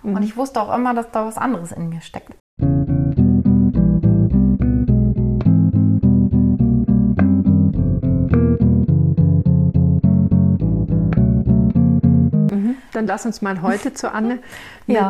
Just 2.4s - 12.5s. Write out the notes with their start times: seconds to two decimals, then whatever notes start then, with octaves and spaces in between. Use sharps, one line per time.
2.59 E1 E2 C#3
2.87 E1 E2 C#3
3.17 E2 B2 G3 B3
3.45 E2 B2 G3 B3
3.74 A#1 A2 E3 G3
4.02 A#1 A2 E3 G3
4.30 C2 A#2 G3 B3
4.59 C2 A#2 G3 B3
4.88 B1 B2 G#3
5.16 B1 B2 G#3
5.45 G#2 E3 G#3 C4
5.73 G#2 E3 G#3 C4
6.02 E2 B2 G3 B3
6.31 E2 B2 G3 B3
6.59 C2 B2 G3 A#3
6.88 C2 B2 G3 A#3
7.17 F#2 D#3 G3 C4
7.45 F#2 D#3 G3 C4
7.73 G1 F2 C3
8.03 G1 F2 C3
8.30 E2 B2 G3 A#3
8.60 E2 B2 G3 A#3
8.88 F#2 C#3 E3
9.17 F#2 C#3 E3
9.45 F2 C#3 F3
9.74 F2 C#3 F3
10.03 F#2 C#3 F#3 A3
10.31 F#2 C#3 F#3 A3
10.60 A1 G2 E3
10.88 A1 G2 E3
11.17 C#2 B2 F#3 A3
11.45 C#2 B2 F#3 A3
11.74 F2 C#3 F3 A#3
12.03 F2 C#3 F3 A#3
12.33 D#3 G#3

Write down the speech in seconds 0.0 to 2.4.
Mhm. Und ich wusste auch immer, dass da was anderes in mir steckt.